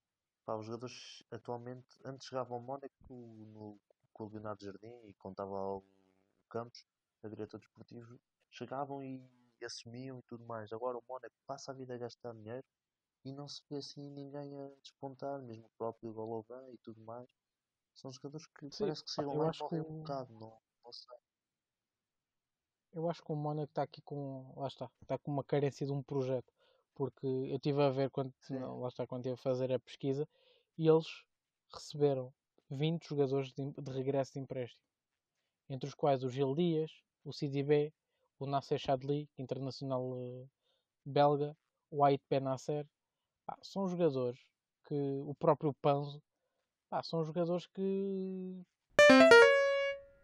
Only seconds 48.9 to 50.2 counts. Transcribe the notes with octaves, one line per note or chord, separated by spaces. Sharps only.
D5
C4
E5
A#4
C#5